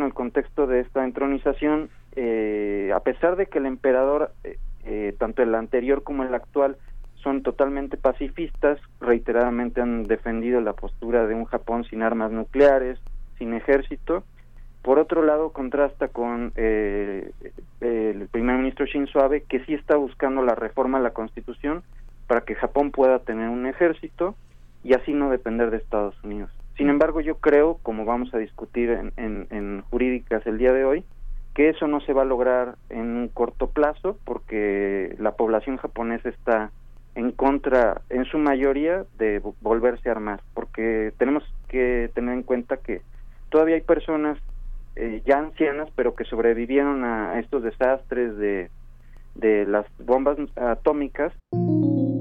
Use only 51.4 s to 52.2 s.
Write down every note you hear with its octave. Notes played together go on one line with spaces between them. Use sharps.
A#2 F3 F4
D#4
C#4
C4